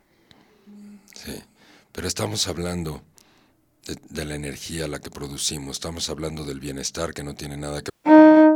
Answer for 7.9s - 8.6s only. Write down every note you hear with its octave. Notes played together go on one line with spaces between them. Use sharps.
D#4